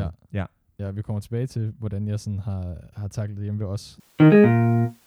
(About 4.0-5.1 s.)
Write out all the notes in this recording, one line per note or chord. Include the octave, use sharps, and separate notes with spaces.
D#3
G#3
A#2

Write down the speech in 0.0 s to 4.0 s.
Ja. Ja, Ja, vi kommer tilbage til, hvordan jeg sådan har, har taklet det hjemme ved os.